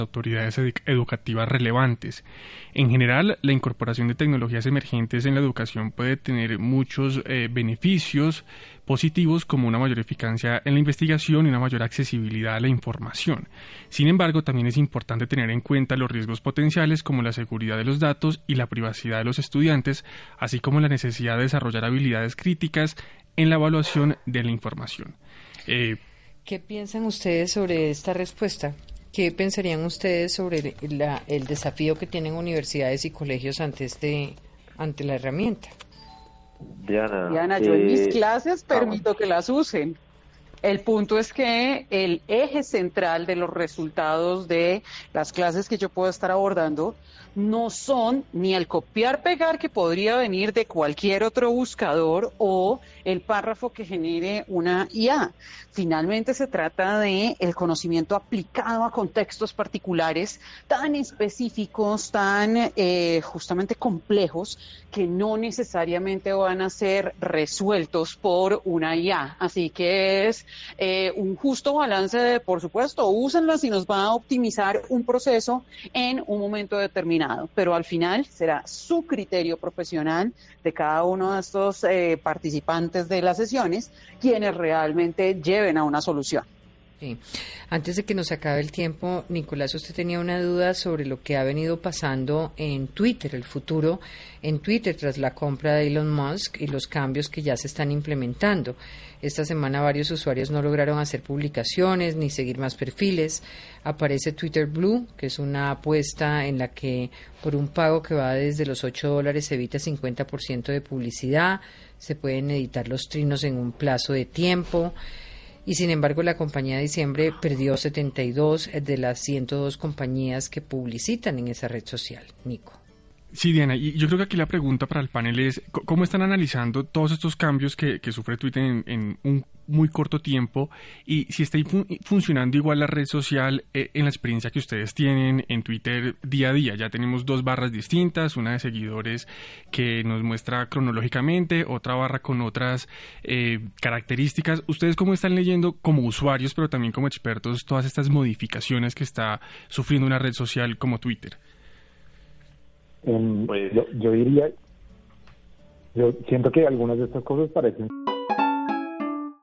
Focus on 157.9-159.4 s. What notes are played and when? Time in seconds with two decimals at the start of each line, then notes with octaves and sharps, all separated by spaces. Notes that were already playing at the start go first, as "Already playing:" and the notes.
Already playing: C#4
158.07 B4 B5
158.29 G#5
158.38 C#4 A5
158.69 E4 G#5
159.00 D4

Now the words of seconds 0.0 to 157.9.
autoridades educativas relevantes. En general, la incorporación de tecnologías emergentes en la educación puede tener muchos eh, beneficios positivos como una mayor eficacia en la investigación y una mayor accesibilidad a la información. Sin embargo, también es importante tener en cuenta los riesgos potenciales como la seguridad de los datos y la privacidad de los estudiantes, así como la necesidad de desarrollar habilidades críticas en la evaluación de la información. Eh, ¿Qué piensan ustedes sobre esta respuesta? ¿Qué pensarían ustedes sobre el desafío que tienen universidades y colegios ante, este, ante la herramienta? Diana, Diana yo en mis eh, clases permito que las usen. El punto es que el eje central de los resultados de las clases que yo puedo estar abordando no son ni el copiar-pegar que podría venir de cualquier otro buscador o el párrafo que genere una IA. Finalmente se trata de el conocimiento aplicado a contextos particulares tan específicos, tan eh, justamente complejos, que no necesariamente van a ser resueltos por una IA. Así que es eh, un justo balance de, por supuesto, úsenlas y nos va a optimizar un proceso en un momento determinado. Pero al final será su criterio profesional de cada uno de estos eh, participantes de las sesiones quienes realmente lleven a una solución. Sí. Antes de que nos acabe el tiempo, Nicolás, usted tenía una duda sobre lo que ha venido pasando en Twitter, el futuro en Twitter tras la compra de Elon Musk y los cambios que ya se están implementando. Esta semana varios usuarios no lograron hacer publicaciones ni seguir más perfiles. Aparece Twitter Blue, que es una apuesta en la que por un pago que va desde los 8 dólares se evita 50% de publicidad, se pueden editar los trinos en un plazo de tiempo y sin embargo la compañía de diciembre perdió 72 de las 102 compañías que publicitan en esa red social. Nico. Sí, Diana, y yo creo que aquí la pregunta para el panel es, ¿cómo están analizando todos estos cambios que, sufre Twitter en, un muy corto tiempo y si está funcionando igual la red social eh, en la experiencia que ustedes tienen en Twitter día a día? Ya tenemos dos barras distintas, una de seguidores que nos muestra cronológicamente, otra barra con otras eh, características. ¿Ustedes cómo están leyendo como usuarios, pero también como expertos, todas estas modificaciones que está sufriendo una red social como Twitter? Pues yo, diría, yo siento que algunas de estas cosas parecen